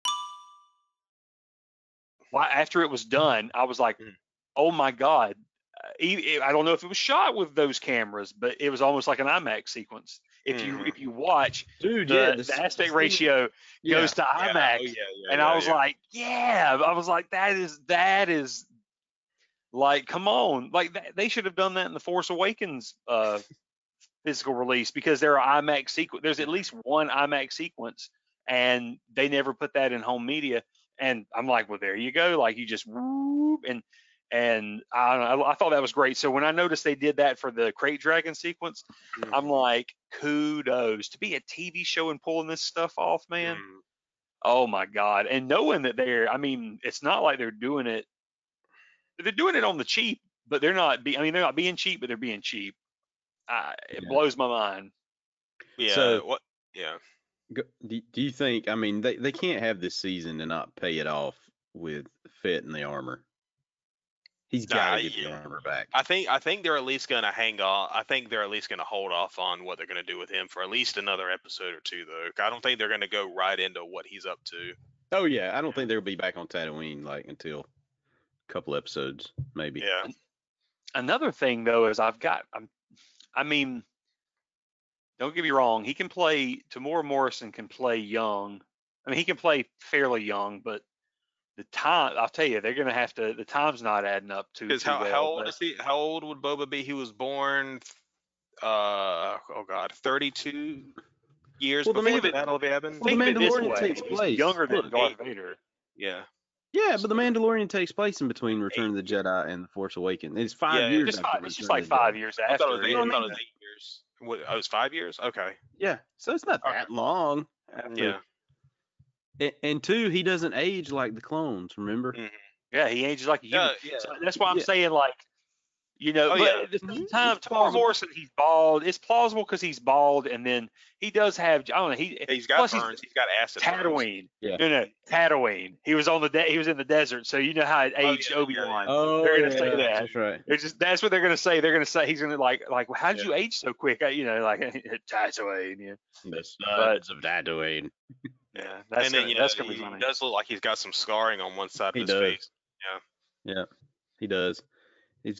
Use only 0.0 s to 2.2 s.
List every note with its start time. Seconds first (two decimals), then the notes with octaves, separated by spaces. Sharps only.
0.05 B5 D6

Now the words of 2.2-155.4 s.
Why after it was done, I was like, Mm. oh my god. I don't know if it was shot with those cameras, but it was almost like an IMAX sequence. If you Mhm. if you watch, Dude, the, yeah. the aspect this- ratio yeah. goes to Yeah, IMAX, oh, yeah, and I was like, yeah, I was like, that is that is like, come on, like th- they should have done that in the Force Awakens uh, physical release because there are IMAX sequence. There's at least one IMAX sequence, and they never put that in home media. And I'm like, well, there you go. Like you just whoop and and I know. I, I thought that was great. So when I noticed they did that for the Krayt Dragon sequence, Mhm. I'm like, kudos to be a TV show and pulling this stuff off, man. Mhm. Oh my God. And knowing that they're, I mean, it's not like they're doing it, they're doing it on the cheap, but they're not, be, I mean, they're not being cheap, but they're being cheap. Uh, it Yeah. blows my mind. Yeah. So- what? Yeah. Go- Do, do you think? I mean, they they can't have this season and not pay it off with Fett in the armor. He's got Nah, to get the armor back. I think I think they're at least gonna hang on. I think they're at least gonna hold off on what they're gonna do with him for at least another episode or two, though. I don't think they're gonna go right into what he's up to. Oh yeah, I don't think they'll be back on Tatooine like until a couple episodes, maybe. Yeah. Another thing though is I've got, I'm, I mean, don't get me wrong, he can play, Temuera Morrison can play young. I mean, he can play fairly young, but the time, I'll tell you, they're going to have to, the time's not adding up to. Because how, well, how old but- is he? How old would Boba be? He was born. Uh oh God, 32 years Well, the before the Battle of Yavin. Well, the Think of it this Mandalorian way, takes he's place. Younger than Look, Darth Vader. Yeah. Yeah, but the Mandalorian takes place in between Return of the Jedi and the Force Awakens. It's five Yeah, years. Just after five, it's just like of Jedi. five years I thought it was after. eight, I thought it was eight years. What, oh, it was five years? Okay. Yeah, so it's not that long. After. Yeah. And, and two, he doesn't age like the clones. Remember? Mm. Yeah, he ages like a human. Yeah, yeah. So that's why I'm Yeah. saying like, you know, Oh, but yeah. at the same Mhm. time, It's Temuera plausible. Morrison, he's bald. It's plausible because he's bald, and then he does have. I don't know. He He's got plus burns. he's got acid. burns. Tatooine. Yeah. No, no, Tatooine. He was on the de- he was in the desert, so you know how it Oh, aged yeah, Obi Wan. Oh, They're gonna yeah, say that. That's right. It's just that's what they're gonna say. They're gonna say he's gonna like like well, how did Yeah. you age so quick? Uh, You know, like Tatooine. Yeah, The But- sons of Tatooine. yeah. That's and then gonna, you know, that's gonna be he funny. does look like he's got some scarring on one side of He his does. face. Yeah. Yeah, he does. He's